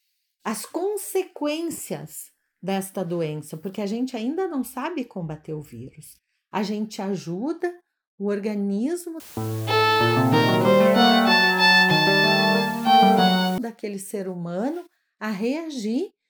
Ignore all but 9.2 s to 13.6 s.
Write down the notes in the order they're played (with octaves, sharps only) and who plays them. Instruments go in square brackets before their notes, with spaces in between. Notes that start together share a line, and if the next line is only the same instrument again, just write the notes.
[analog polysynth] A2
[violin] A4
[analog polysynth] A#2
C3
[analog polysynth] D#3 [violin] A#4
[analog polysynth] F#3
[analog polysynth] G3 [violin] C5
[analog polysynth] A3
[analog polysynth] A#3 [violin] F#5
[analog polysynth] A3
[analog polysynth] F#3 [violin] A5
[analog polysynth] F#3
[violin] A5
[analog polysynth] D#3 [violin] A5
[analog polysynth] G3
A3
A3
A#3
[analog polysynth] A3 [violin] G5
[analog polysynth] G3
[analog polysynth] F#3 [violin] F#5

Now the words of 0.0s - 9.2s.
as consequências desta doença, porque a gente ainda não sabe combater o vírus. A gente ajuda o organismo